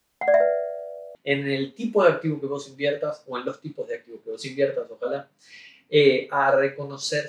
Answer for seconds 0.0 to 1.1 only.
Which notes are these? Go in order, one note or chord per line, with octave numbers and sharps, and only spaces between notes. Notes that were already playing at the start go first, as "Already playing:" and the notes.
F#5
D5
E5
B4